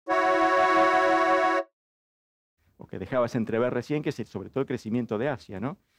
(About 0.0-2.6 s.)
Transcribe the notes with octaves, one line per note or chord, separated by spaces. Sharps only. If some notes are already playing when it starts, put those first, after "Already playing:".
E4 F#4 C#5